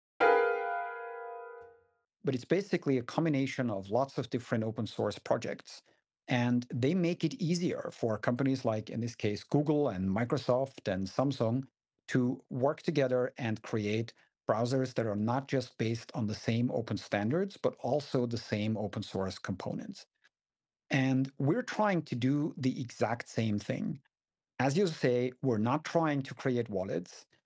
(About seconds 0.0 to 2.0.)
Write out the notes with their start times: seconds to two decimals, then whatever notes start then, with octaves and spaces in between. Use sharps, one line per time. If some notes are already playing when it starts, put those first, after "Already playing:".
0.20 G#4 A#4 B4 F5 G5